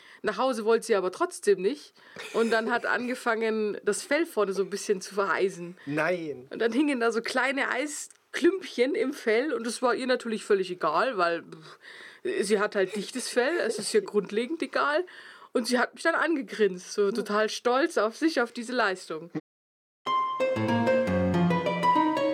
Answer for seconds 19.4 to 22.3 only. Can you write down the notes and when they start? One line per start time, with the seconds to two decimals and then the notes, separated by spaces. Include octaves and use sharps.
20.07 C6
20.40 C5
20.56 A2
20.68 A#3
20.87 C5
21.07 F#2
21.34 F3
21.50 B4
21.66 D5
21.83 B5
21.95 D#4
22.17 C#5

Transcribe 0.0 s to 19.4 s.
nach Hause wollte sie aber trotzdem nicht. Und dann hat angefangen, das Fell vorne so ein bisschen zu vereisen. Nein. Und dann hingen da so kleine Eis Klümpchen im Fell und das war ihr natürlich völlig egal, weil sie hat halt dichtes Fell, es ist ihr grundlegend egal. Und sie hat mich dann angegrinst, so total stolz auf sich, auf diese Leistung.